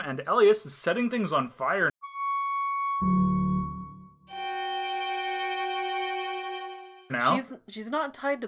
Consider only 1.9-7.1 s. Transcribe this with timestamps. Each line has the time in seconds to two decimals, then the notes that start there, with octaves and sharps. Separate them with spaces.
2.03 C#6
3.01 D1 F#3
4.32 F#4 G5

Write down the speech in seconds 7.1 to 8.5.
now. She's she's not tied to